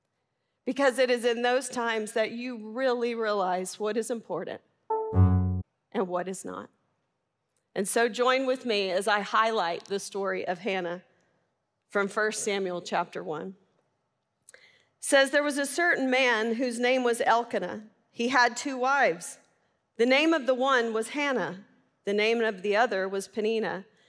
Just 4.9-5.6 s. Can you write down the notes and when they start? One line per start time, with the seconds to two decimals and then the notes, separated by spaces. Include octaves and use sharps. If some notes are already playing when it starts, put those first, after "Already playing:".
Already playing: A4
5.13 F#2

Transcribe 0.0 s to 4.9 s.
Because it is in those times that you really realize what is important